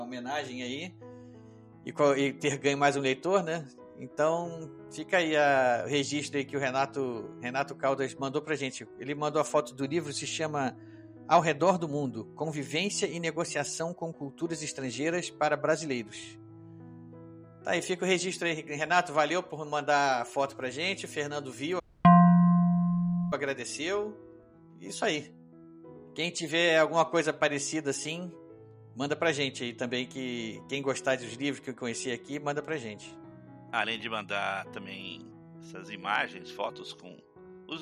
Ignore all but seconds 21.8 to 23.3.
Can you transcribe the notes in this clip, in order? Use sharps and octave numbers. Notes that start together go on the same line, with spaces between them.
F3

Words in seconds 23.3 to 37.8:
agradeceu. Isso aí. Quem tiver alguma coisa parecida assim, manda pra gente aí também, que quem gostar dos livros que eu conheci aqui, manda pra gente. Além de mandar também essas imagens, fotos com os